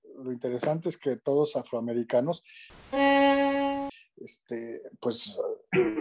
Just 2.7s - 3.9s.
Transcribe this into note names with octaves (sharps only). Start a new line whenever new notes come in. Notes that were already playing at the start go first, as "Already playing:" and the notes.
C#4